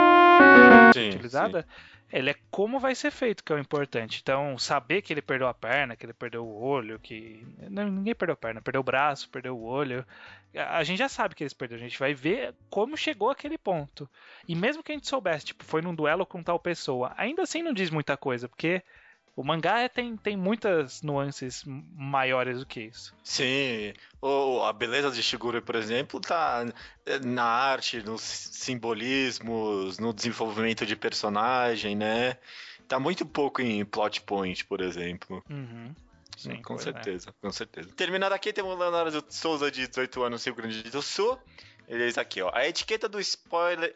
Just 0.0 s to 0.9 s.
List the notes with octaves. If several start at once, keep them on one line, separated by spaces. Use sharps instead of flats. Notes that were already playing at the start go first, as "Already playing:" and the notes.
Already playing: D#4 F4
C#4 F#4
B3
A#3 F#4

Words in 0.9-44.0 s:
Sim, utilizada, ele é como vai ser feito que é o importante. Então, saber que ele perdeu a perna, que ele perdeu o olho, que. Ninguém perdeu a perna, perdeu o braço, perdeu o olho. A gente já sabe que eles perderam, a gente vai ver como chegou aquele ponto. E mesmo que a gente soubesse, tipo, foi num duelo com tal pessoa, ainda assim não diz muita coisa, porque o mangá é- tem, tem muitas nuances maiores do que isso. Sim, o, a beleza de Shigure, por exemplo, tá na arte, nos simbolismos, no desenvolvimento de personagem, né? Tá muito pouco em plot point, por exemplo. Uhum. Sim, com é. certeza, com certeza. Terminando aqui, temos o Leonardo Souza, de 18 anos, Rio Grande do Sul. Ele diz aqui, ó. A etiqueta do spoiler